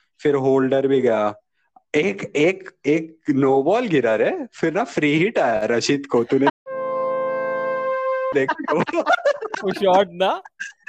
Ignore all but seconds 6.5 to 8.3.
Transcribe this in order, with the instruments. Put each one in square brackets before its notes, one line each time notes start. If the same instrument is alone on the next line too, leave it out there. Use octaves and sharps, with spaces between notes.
[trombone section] C#3 E3 A3 C4 C5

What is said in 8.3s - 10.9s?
देखा वो शॉट ना?